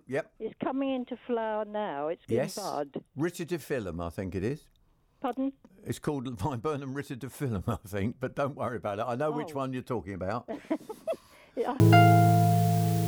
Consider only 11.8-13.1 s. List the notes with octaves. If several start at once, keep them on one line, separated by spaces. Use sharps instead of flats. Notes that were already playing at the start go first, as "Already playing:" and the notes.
Already playing: A2 E3 G#3
F5